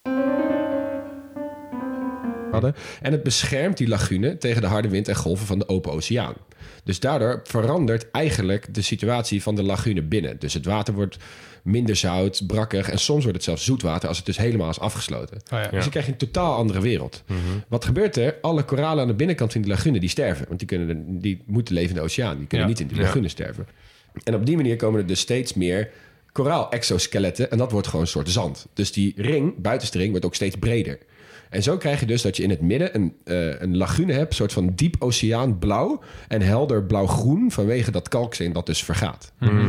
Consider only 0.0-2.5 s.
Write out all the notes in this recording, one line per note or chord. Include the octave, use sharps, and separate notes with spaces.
C4
C#4
D4
D#4
D4
C#4
D4
B3
C4
B3
A#3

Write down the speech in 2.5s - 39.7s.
hadden. En het beschermt die lagune tegen de harde wind en golven van de open oceaan. Dus daardoor verandert eigenlijk de situatie van de lagune binnen. Dus het water wordt minder zout, brakkig en soms wordt het zelfs zoetwater als het dus helemaal is afgesloten. Oh ja. Dus je krijgt een totaal andere wereld. Wat gebeurt er? Alle koralen aan de binnenkant van die lagune die sterven. Want die, kunnen, die moeten leven in de oceaan. Die kunnen Ja. niet in de lagune sterven. En op die manier komen er dus steeds meer koraal-exoskeletten. En dat wordt gewoon een soort zand. Dus die ring, buitenste ring, wordt ook steeds breder. En zo krijg je dus dat je in het midden een, eh, een lagune hebt, een soort van diep oceaanblauw en helder blauw-groen vanwege dat kalksteen dat dus vergaat.